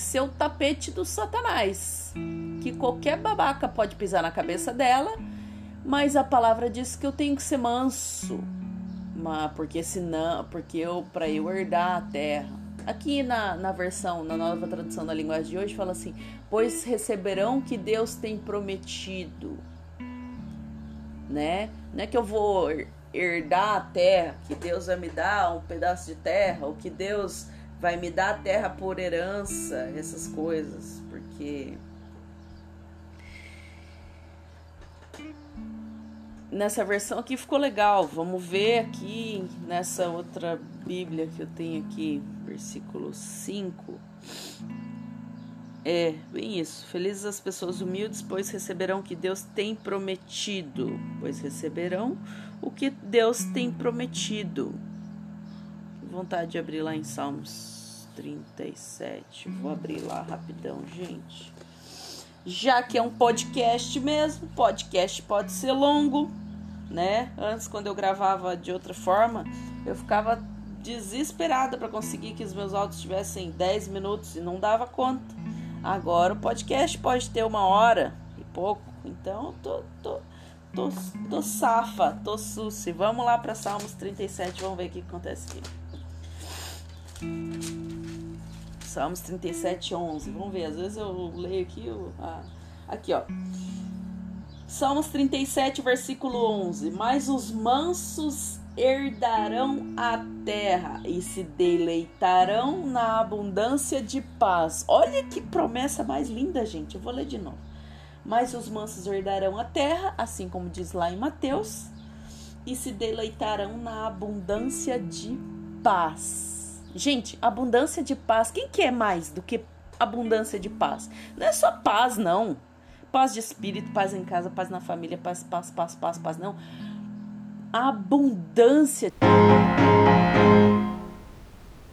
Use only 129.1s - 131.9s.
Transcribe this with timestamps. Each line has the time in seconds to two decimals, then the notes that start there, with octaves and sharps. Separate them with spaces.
129.22 G#2 F3 G#3 C4
129.49 A#1 C4
129.78 G#2 F3 G#3 C#4
130.06 A#1
130.34 G#2 F3 G#3
130.44 C4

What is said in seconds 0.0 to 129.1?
ser o tapete do Satanás, que qualquer babaca pode pisar na cabeça dela, mas a palavra diz que eu tenho que ser manso, porque senão, porque eu para eu herdar a terra. Aqui na, na versão, na nova tradução da linguagem de hoje, fala assim: Pois receberão o que Deus tem prometido. Né? Não é que eu vou herdar a terra, que Deus vai me dar um pedaço de terra, ou que Deus vai me dar a terra por herança, essas coisas, porque nessa versão aqui ficou legal. Vamos ver aqui nessa outra Bíblia que eu tenho aqui, versículo 5. É, bem isso. Felizes as pessoas humildes, pois receberão o que Deus tem prometido. Pois receberão o que Deus tem prometido. Vontade de abrir lá em Salmos 37. Vou abrir lá rapidão, gente já que é um podcast mesmo, podcast pode ser longo, né? Antes, quando eu gravava de outra forma, eu ficava desesperada para conseguir que os meus áudios tivessem 10 minutos e não dava conta. Agora o podcast pode ter uma hora e pouco, então tô, tô, tô, tô safa, tô suci. Vamos lá para Salmos 37, vamos ver o que acontece aqui. Salmos 37, 11. Vamos ver, às vezes eu leio aqui. Eu, ah, aqui, ó. Salmos 37, versículo 11. Mas os mansos herdarão a terra e se deleitarão na abundância de paz. Olha que promessa mais linda, gente. Eu vou ler de novo. Mas os mansos herdarão a terra, assim como diz lá em Mateus, e se deleitarão na abundância de paz. Gente, abundância de paz. Quem quer mais do que abundância de paz? Não é só paz, não. Paz de espírito, paz em casa, paz na família, paz, paz, paz, paz, paz, não. Abundância